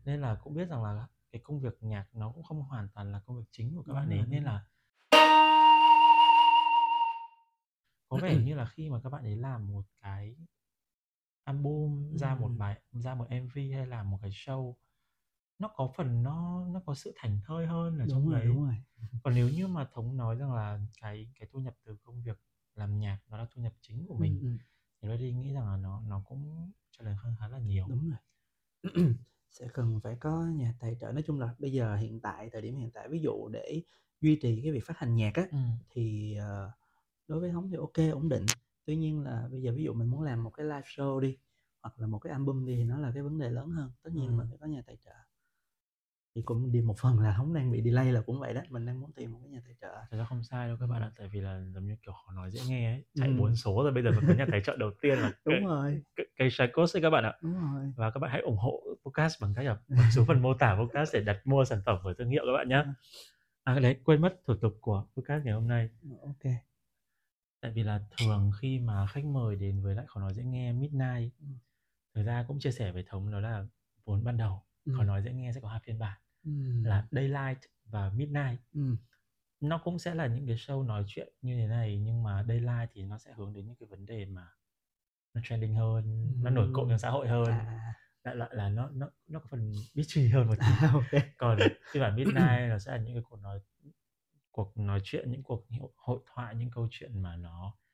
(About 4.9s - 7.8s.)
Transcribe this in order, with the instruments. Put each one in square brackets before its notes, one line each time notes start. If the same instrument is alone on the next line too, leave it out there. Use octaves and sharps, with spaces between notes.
[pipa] D#4 [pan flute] A#5